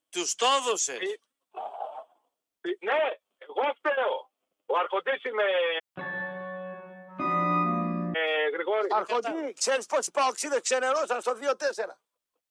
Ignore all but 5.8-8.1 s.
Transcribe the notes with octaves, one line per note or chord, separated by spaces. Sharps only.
F#3 C#5 A5
F#3
F3 D4 F#4 B5 D#6
C#2 A#3